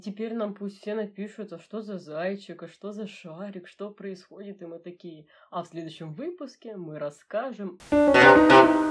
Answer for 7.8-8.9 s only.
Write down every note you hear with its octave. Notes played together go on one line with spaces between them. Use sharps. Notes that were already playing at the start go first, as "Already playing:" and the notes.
D4
C#4
B2
C3 D4
D#4
C3 E4
D#4